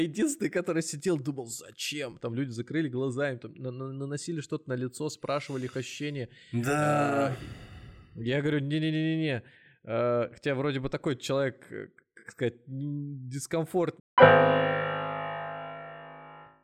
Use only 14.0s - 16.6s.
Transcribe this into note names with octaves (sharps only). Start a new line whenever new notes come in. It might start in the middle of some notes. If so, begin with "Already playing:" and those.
G#1 B3 C4 G5 B5